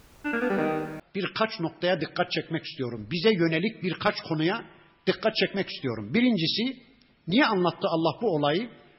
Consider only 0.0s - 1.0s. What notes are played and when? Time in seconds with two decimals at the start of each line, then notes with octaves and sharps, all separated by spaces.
0.25 D4
0.33 A#3
0.41 B3
0.50 G3
0.58 D#3